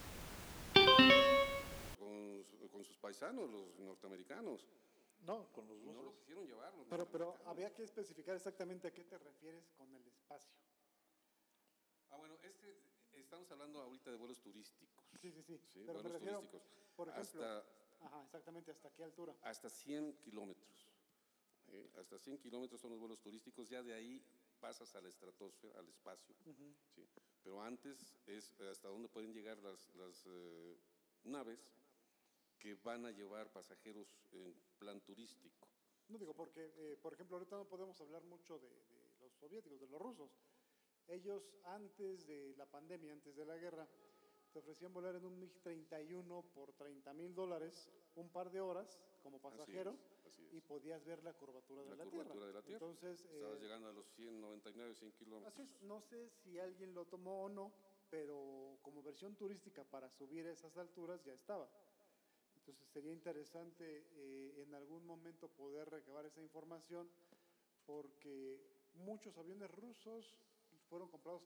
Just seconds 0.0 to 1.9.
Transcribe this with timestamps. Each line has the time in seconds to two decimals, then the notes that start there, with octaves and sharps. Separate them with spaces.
0.76 G4
0.87 C5
0.99 C4
1.10 C#5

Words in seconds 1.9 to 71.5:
con, con sus paisanos, los norteamericanos. No, con los No lo quisieron llevar. los Pero, pero había que especificar exactamente a qué te refieres con el espacio. Ah, bueno, este, estamos hablando ahorita de vuelos turísticos. Sí, sí, sí. Sí, pero me vuelos refiero, turísticos. por ejemplo, Hasta, ajá, exactamente, ¿hasta qué altura? hasta 100 kilómetros. ¿Eh? Hasta 100 kilómetros son los vuelos turísticos, ya de ahí pasas a la estratosfera, al espacio. ¿sí? Pero antes es hasta dónde pueden llegar las, las eh, naves que van a llevar pasajeros en plan turístico. No digo, porque, eh, por ejemplo, ahorita no podemos hablar mucho de, de los soviéticos, de los rusos. Ellos, antes de la pandemia, antes de la guerra, te ofrecían volar en un MiG-31 por 30 mil dólares un par de horas como pasajero así es. y podías ver la curvatura de La la, curvatura Tierra. de la Tierra. Entonces, Estabas eh, llegando a los 199, 100 kilómetros. Así es, no sé si alguien lo tomó o no, pero como versión turística para subir a esas alturas ya estaba. Entonces sería interesante eh, en algún momento poder recabar esa información porque muchos aviones rusos fueron comprados